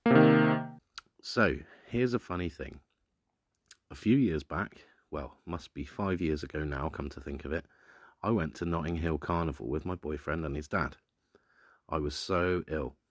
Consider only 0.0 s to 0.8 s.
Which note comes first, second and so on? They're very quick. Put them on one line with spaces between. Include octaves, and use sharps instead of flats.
A#3 C3 D#3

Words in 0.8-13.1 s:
So, here's a funny thing. A few years back, well, must be five years ago now, come to think of it, I went to Notting Hill Carnival with my boyfriend and his dad. I was so ill.